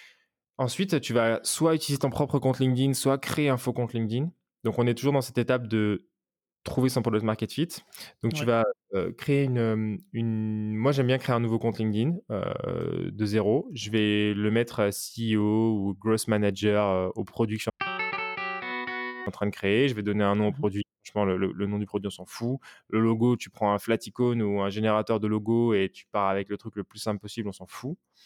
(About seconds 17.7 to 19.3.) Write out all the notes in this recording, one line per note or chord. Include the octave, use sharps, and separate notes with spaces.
G4
F#3
A4
F#3 G4
A4
F#3 G4
B3 F#4
B3 F#4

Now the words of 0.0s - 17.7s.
Ensuite, tu vas soit utiliser ton propre compte LinkedIn, soit créer un faux compte LinkedIn. Donc, on est toujours dans cette étape de trouver son product market fit. Donc tu vas euh, créer une, euh, une. Moi j'aime bien créer un nouveau compte LinkedIn euh, de zéro. Je vais le mettre à CEO ou growth manager euh, au produit que je suis